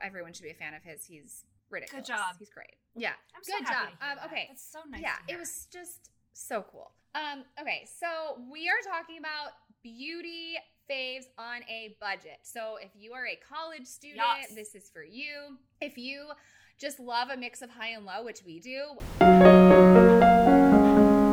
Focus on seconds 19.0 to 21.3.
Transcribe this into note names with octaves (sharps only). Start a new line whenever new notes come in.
F#3 F5
C#5
F#3 D#5
F#3 C#5
A#3
A#3 F5
C#4 F#5
G#3
G#3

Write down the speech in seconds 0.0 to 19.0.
Everyone should be a fan of his. He's ridiculous. Good job. He's great. Yeah. I'm so good happy job. Um, okay. That's so nice. yeah, it was just so cool. Um, okay, so we are talking about beauty faves on a budget. So if you are a college student, Yes. this is for you. If you just love a mix of high and low, which we do.